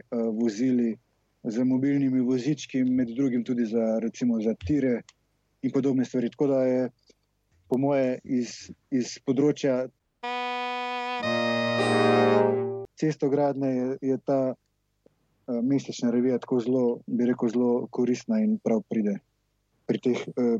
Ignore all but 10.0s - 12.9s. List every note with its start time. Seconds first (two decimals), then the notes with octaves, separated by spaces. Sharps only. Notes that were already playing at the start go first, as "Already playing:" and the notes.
10.23 B3
11.23 A#2 D#5
11.78 G#2 G4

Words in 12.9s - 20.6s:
cestogradne je, je ta uh, mesečna revija tako zelo, bi rekel, zelo koristna in prav pride pri, teh, uh,